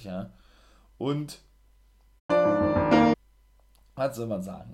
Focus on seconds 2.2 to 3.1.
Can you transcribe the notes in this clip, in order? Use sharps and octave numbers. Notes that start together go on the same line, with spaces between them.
F3 D4 D5
G#2
G#1
G#1
D#3 A#3 A#4